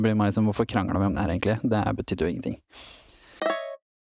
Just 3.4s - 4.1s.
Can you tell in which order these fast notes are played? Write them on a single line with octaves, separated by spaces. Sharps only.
D#5 E5 C#5